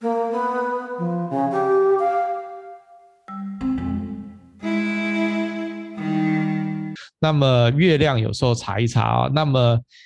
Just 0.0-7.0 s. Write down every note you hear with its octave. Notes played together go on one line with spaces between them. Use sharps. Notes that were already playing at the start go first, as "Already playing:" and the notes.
A#3
B3
F3
C#3
G4
F5
G3 E6
C4
F2 G#3
G#3 E4
D#3 G3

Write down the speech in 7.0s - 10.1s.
那么月亮有时候查一查啊，那么。